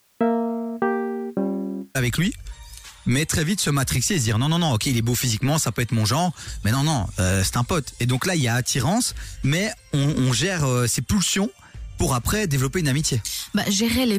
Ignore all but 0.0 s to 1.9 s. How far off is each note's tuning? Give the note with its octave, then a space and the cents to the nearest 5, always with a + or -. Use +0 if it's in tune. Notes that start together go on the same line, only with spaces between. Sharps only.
A#3 -10 E5 +0
A#3 +0 G4 +0
G3 +0 C#4 -40 F4 +0